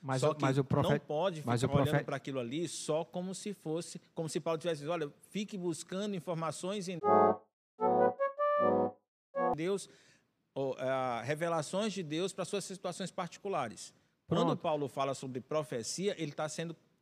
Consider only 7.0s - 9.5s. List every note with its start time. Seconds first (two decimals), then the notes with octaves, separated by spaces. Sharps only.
7.04 G#2 F#3 A3 G#4
7.81 A2 F#3 B3 A4
8.00 B4
8.20 C#5
8.39 D5
8.59 G#2 F#3 B3
9.36 F3 B3 C#5